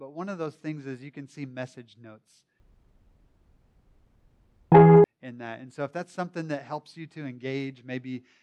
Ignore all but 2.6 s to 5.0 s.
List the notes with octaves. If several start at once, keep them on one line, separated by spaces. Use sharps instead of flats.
E3 G#4 G#5